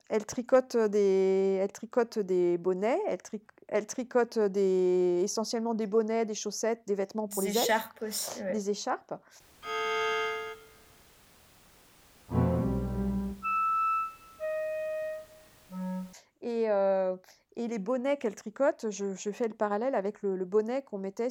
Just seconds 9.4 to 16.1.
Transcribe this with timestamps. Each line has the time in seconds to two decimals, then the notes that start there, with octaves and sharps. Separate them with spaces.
9.64 A4 F5 D#6 G6 G#6
12.31 F2 B2 A3 B3 C4
12.60 B1 G3
13.43 E6
14.41 D#5
15.70 F#3